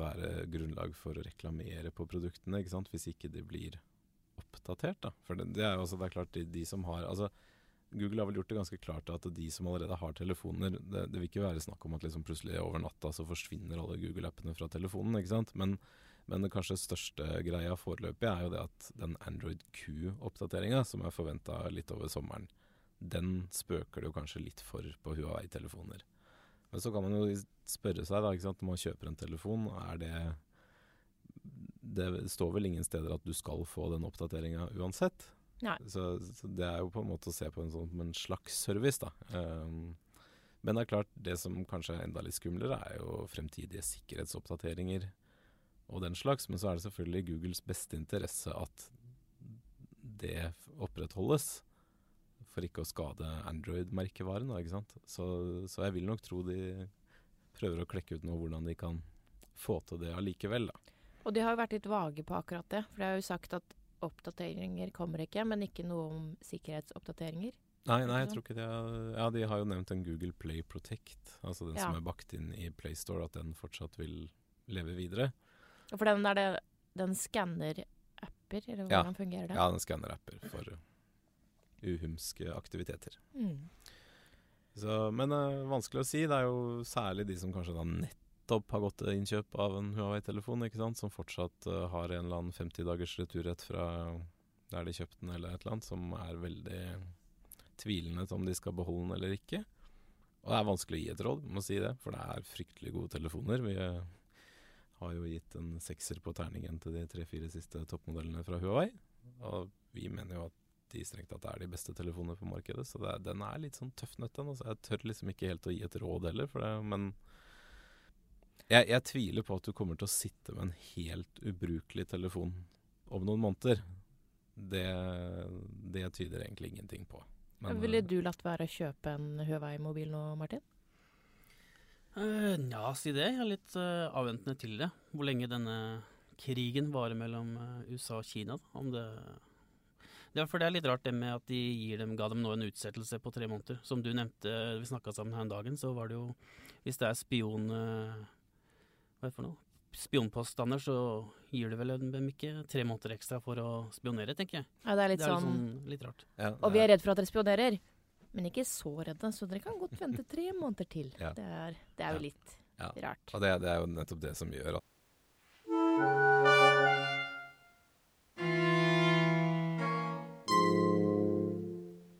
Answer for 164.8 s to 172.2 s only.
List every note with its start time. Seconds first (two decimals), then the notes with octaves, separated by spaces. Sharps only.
165.67 E4 A4
165.99 C#3 G5 F#6
166.45 D5
166.86 F5
168.39 E3 F4
169.78 A#3 C#4
170.48 G#2 F3 F4 A4 C6 B6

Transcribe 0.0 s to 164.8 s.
være grunnlag for å reklamere på produktene, ikke sant? hvis ikke de blir oppdatert? da? For det, det er jo også, det er klart, de, de som har altså, Google har vel gjort det ganske klart at de som allerede har telefoner Det, det vil ikke være snakk om at liksom plutselig over natta så forsvinner alle Google-appene fra telefonen. ikke sant? Men men det kanskje største greia foreløpig er jo det at den Android Q-oppdateringa, som er forventa litt over sommeren, den spøker det jo kanskje litt for på Huawei-telefoner. Men så kan man jo spørre seg, da, ikke sant, når man kjøper en telefon, er det Det står vel ingen steder at du skal få den oppdateringa uansett. Så, så det er jo på en måte å se på en sånn som en slags service, da. Um, men det er klart, det som kanskje er enda litt skumlere, er jo fremtidige sikkerhetsoppdateringer og den slags. Men så er det selvfølgelig i Googles beste interesse at det opprettholdes. For ikke å skade Android-merkevaren, da, ikke sant. Så, så jeg vil nok tro de prøver å klekke ut nå hvordan de kan få til det allikevel, da. Og de har jo vært litt vage på akkurat det. For de har jo sagt at oppdateringer kommer ikke, men ikke noe om sikkerhetsoppdateringer. Nei, nei, jeg tror ikke de har Ja, de har jo nevnt en Google Play Protect, altså den Ja. som er bakt inn i PlayStore, at den fortsatt vil leve videre. For den er det Den skanner apper, eller Ja. hvordan fungerer det? Ja, den skanner apper for uhumske aktiviteter. Mm. Så, men uh, vanskelig å si. Det er jo særlig de som kanskje da nettopp har gått til innkjøp av en Huawei-telefon, ikke sant, som fortsatt uh, har en eller annen 50 dagers returrett fra der de kjøpte den, eller et eller annet, som er veldig tvilende til om de skal beholde den eller ikke. Og det er vanskelig å gi et råd, må si det, for det er fryktelig gode telefoner. Vi eh, har jo gitt en sekser på terningen til de tre-fire siste toppmodellene fra Huawei. Og vi mener jo at de strengt tatt er de beste telefonene på markedet. Så er, den er litt sånn tøff nøtt, den. Altså. Jeg tør liksom ikke helt å gi et råd heller, for det, men jeg, jeg tviler på at du kommer til å sitte med en helt ubrukelig telefon om noen måneder. Det, det tyder egentlig ingenting på. Men, Ville eh, du latt være å kjøpe en Huawei-mobil nå, Martin? Eh, ja, si det. Jeg er litt uh, avventende til det. Hvor lenge denne krigen varer mellom uh, USA og Kina. da. Om det det er, for det er litt rart det med at de gir dem, ga dem nå en utsettelse på tre måneder. Som du nevnte, vi snakka sammen her en dagen, så var det jo Hvis det er spion... Hva er det for noe? Spionpåstander, så gir det vel dem ikke tre måneder ekstra for å spionere, tenker jeg. Ja, det er litt det er sånn litt, sånn, litt rart. ja, Og vi er redd for at dere spionerer. Men ikke så redde, så dere kan godt vente tre måneder til. Ja. Det, er, det er jo litt Ja. rart. Og det, det er jo nettopp det som gjør